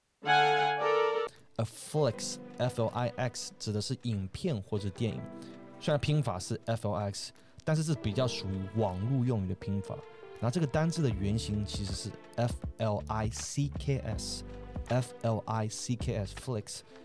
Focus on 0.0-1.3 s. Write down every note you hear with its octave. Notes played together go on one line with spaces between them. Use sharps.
D3 A4 F5 F#5 G#5
A4 A#4 D5